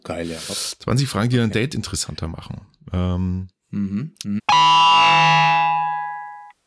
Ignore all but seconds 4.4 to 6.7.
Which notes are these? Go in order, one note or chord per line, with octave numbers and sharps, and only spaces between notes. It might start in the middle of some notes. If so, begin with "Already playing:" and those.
G#5 B5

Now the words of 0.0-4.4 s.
Oh, geil, ja. 20 Fragen, die okay. ein Date interessanter machen. Ähm, mhm, mh.